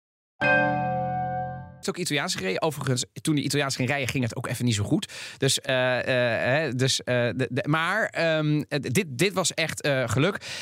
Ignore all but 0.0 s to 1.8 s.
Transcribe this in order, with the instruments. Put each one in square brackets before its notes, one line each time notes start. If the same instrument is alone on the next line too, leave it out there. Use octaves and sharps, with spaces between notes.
[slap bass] F1 G#3 [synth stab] D4 C5 [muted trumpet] F#5 [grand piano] G6 D#7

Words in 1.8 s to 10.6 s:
Heeft ook Italiaans gereden. Overigens, toen hij Italiaans ging rijden, ging het ook even niet zo goed. Dus, hè, dus, de, de- maar ehm, eh, dit, dit was echt geluk.